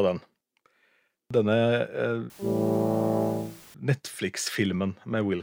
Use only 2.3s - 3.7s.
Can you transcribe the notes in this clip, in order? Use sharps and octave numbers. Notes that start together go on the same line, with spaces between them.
A2 E3 G3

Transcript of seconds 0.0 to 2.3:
av den. Denne eh,